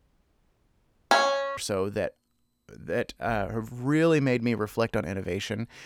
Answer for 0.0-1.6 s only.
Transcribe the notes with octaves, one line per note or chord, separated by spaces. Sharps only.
C#4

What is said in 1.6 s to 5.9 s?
so that that uh, have really made me reflect on innovation